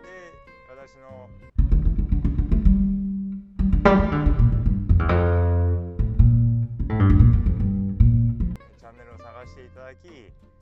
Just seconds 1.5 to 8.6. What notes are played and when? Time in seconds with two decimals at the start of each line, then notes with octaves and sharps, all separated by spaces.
1.58 C#3
1.72 D3
1.85 E3
1.98 D3
2.12 D3
2.25 C#3
2.38 D3
2.52 A3
2.65 G3
3.59 G3
3.72 D3
3.85 G3
3.99 E3
4.12 D3
4.26 C#3
4.39 A#2
4.52 A2
4.66 G2
4.89 F2
4.99 E2
5.09 F2
5.99 A2
6.19 A#2
6.80 C#3
6.89 A2
6.99 G2
7.10 F2
7.19 A#2
7.33 E2
7.46 F2
7.60 G2
8.00 A#2
8.40 F3